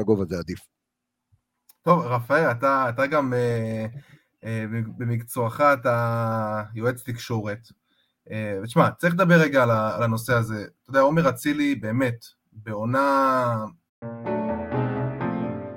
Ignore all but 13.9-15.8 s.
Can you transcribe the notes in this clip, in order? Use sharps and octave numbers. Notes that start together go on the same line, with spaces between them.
A#2
F#3 A3 D4 F#4
E2
B2 G#3 C4 D#4
C2
A#2 F3 A3 C4
G2